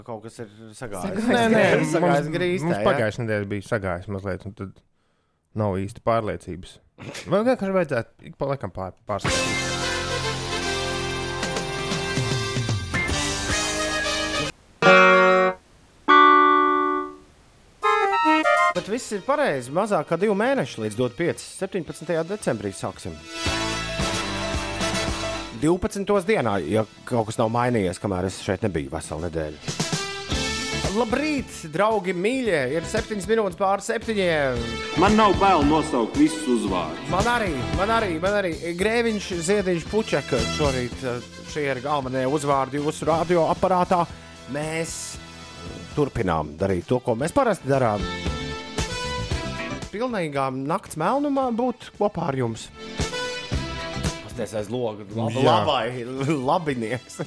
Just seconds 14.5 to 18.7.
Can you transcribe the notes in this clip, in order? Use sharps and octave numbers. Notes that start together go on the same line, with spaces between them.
F#3 A#3
D4 F#4 C#6 D6 F#6 B6
G#4 A4 C6 D#6
G4
A#5 E6
D#4
D5 D#5 F5
C6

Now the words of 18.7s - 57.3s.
bet viss ir pareizi. Mazāk kā divi mēneši līdz dot 5. 17. decembrī sāksim. 12. dienā, ja kaut kas nav mainījies, kamēr es šeit nebiju veselu nedēļu. Labrīt, draugi, mīļie! Ir 7 minūtes pār 7. Man nav bail nosaukt visus uzvārdus. Man arī, man arī, man arī. Grēviņš, Ziedņš, Puķeka. Šorīt eh, šie ir galvenie uzvārdi jūsu radioaparātā. Mēs turpinām darīt to, ko mēs parasti darām. Pilnīgā nakts melnumā būt kopā ar jums. Pasties aiz loga. Lab, labai, labinieks.